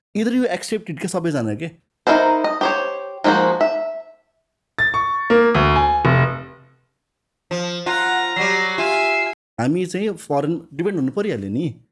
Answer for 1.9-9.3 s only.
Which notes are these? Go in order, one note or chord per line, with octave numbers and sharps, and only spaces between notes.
D#4 E4 A#4 C5
D#5
G4 C5 C#5
F3 G#3 A#3 F#4 C5
E5
A6
C#6
A#3
D2
G#5
F1
F3
F4 F#5 A#5
F#3 G3 C7
F4 E5 G#5